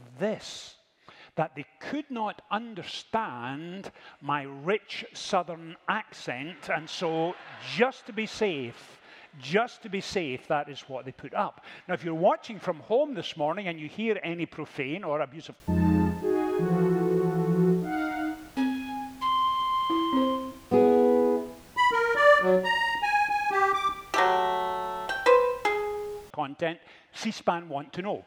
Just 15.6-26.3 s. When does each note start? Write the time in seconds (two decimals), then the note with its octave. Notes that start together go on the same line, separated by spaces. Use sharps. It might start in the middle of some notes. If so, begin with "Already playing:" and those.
15.67 F2 F3 G#3 D#4 A5
16.21 D#4 F#4 G#4 G#5
16.59 E3 F3 F#4 A4
17.81 D#4 F5 F#5
18.57 C4 G#5
19.21 C6
19.90 E4
20.13 C4 C5
20.71 B3 E4 G#4
21.77 B5
21.92 A#4
22.16 D5
22.42 F#3
22.64 A#5
23.03 G#5
23.30 G#5
23.51 G4
23.74 D6
24.14 F#3 A3 G4
25.09 G5
25.26 B4 C5
25.65 G#4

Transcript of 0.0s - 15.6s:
this that they could not understand my rich southern accent, and so just to be safe, just to be safe, that is what they put up. Now, if you're watching from home this morning and you hear any profane or abusive